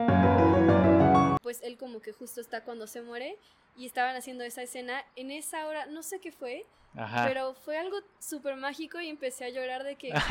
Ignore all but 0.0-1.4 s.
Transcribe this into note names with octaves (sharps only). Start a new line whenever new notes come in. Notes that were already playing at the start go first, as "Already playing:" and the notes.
Already playing: A#3
F#2 C#5
F#3 B4
E3 B4
E3 C#5
F#2 D5
E3 E5
C#3 F#5
C#6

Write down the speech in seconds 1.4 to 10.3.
pues él como que justo está cuando se muere y estaban haciendo esa escena. En esa hora, no sé qué fue, Ajá. pero fue algo súper mágico y empecé a llorar de que